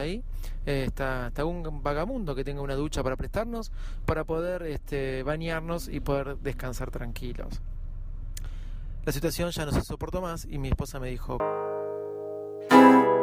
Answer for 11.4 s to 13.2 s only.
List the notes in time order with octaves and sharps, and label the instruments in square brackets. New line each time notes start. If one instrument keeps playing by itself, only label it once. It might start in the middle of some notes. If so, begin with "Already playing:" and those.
Already playing: [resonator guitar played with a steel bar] G#2 D#3 G#3
[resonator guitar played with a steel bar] B2 G3 B3 E4 G#4 [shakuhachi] C4